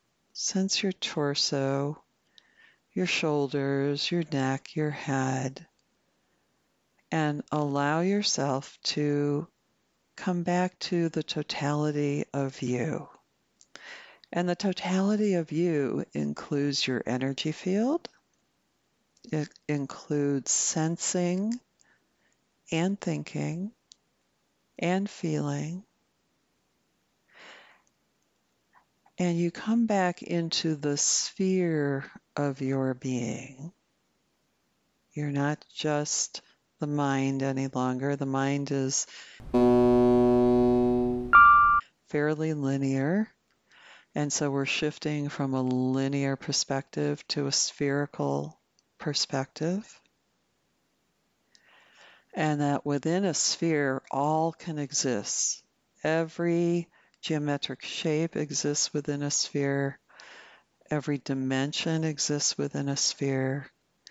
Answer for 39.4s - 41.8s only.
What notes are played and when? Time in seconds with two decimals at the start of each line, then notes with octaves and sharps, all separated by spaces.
39.54 B2
41.33 D6 F6